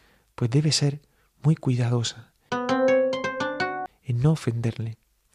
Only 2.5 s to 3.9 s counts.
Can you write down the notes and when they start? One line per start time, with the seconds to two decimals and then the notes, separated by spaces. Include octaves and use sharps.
2.52 B3
2.69 C4
2.88 C#5
3.13 C6
3.24 C5
3.40 D4
3.60 F#4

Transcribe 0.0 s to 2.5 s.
pues debe ser muy cuidadosa